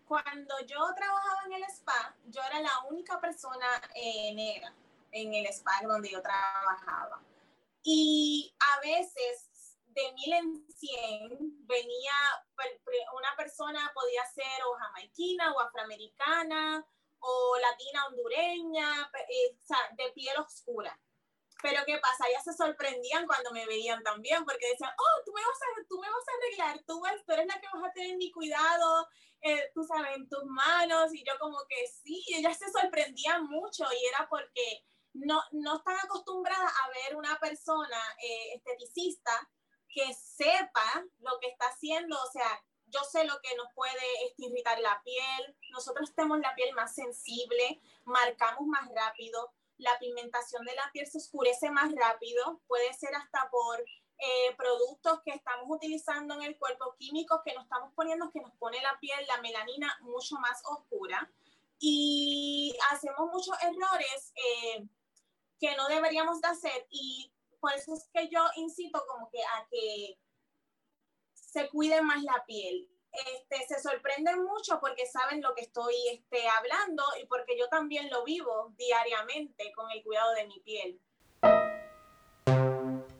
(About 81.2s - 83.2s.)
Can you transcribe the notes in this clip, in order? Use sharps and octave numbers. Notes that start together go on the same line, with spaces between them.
D#5 E5
C3